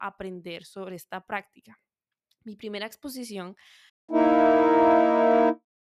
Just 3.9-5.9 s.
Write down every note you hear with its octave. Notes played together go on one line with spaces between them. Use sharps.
A#3 D#4 E4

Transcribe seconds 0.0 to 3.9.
aprender sobre esta práctica. Mi primera exposición